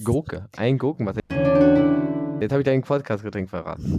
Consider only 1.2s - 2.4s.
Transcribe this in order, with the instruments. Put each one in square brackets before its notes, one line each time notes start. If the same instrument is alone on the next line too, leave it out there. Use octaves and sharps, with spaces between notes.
[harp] E2 D3 C#4
D4
G4
F#4
D3 E4